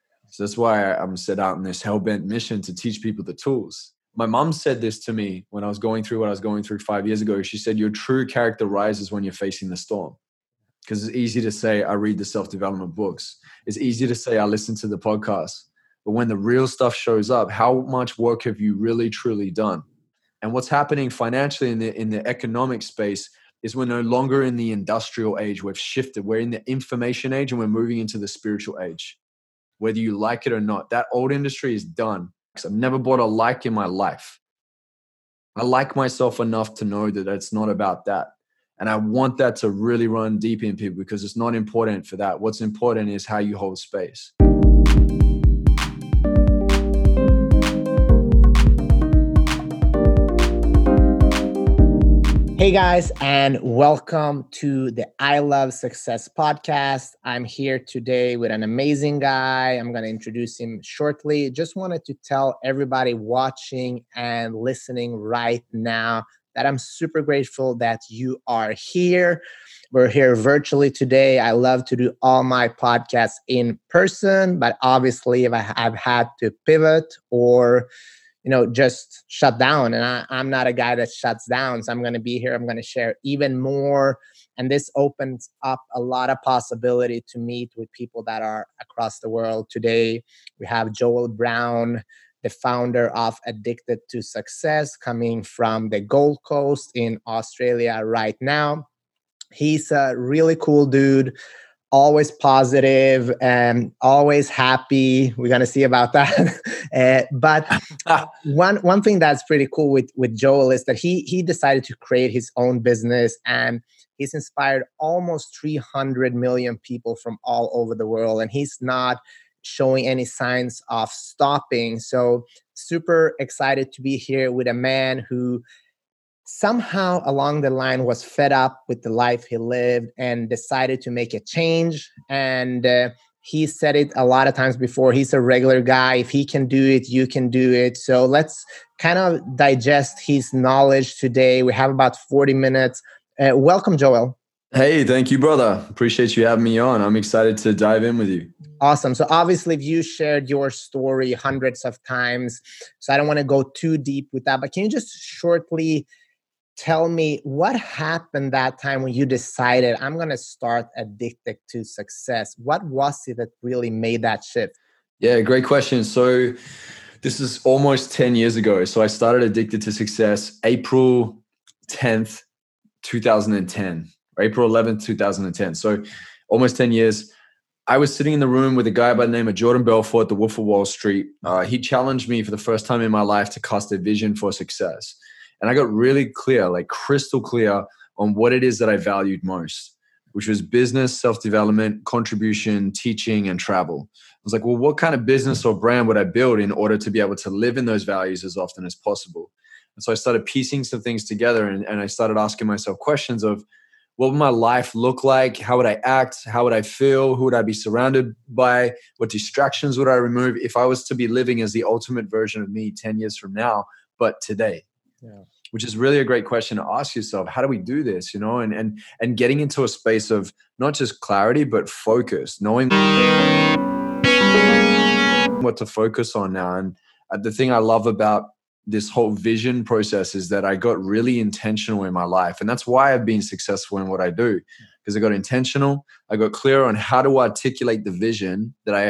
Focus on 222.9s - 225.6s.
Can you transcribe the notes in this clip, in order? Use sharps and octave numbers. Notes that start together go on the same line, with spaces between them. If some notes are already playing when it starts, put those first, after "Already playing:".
Already playing: D#3 G3
B3
C#4
B3 C#4
G3
G#3
A#3
B3